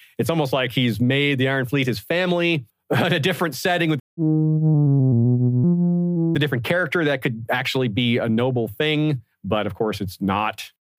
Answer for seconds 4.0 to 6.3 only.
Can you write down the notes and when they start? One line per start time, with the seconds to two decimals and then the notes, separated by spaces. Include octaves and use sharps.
4.17 E3
4.22 D#3
4.61 D#3
4.74 D3
4.86 C#3
5.00 C3
5.12 A#2
5.25 B2
5.39 B2
5.52 B2
5.64 F3
5.77 F3
6.16 E3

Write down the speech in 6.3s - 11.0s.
a different character that could actually be a noble thing. But of course, it's not.